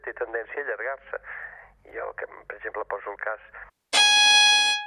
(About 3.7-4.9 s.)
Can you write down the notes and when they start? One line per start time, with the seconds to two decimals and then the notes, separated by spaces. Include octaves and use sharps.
3.93 G#5